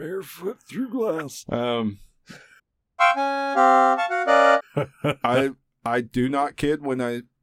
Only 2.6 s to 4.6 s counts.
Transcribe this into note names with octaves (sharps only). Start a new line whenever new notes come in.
F5 G5 C6 C#6 E6
C#4 G#5
C4 G4 F5
F5 A5 C#6
F#4 F5 F#5
C#4 A#4 D5 D#5 F5 F#6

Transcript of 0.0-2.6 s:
Barefoot through glass. Um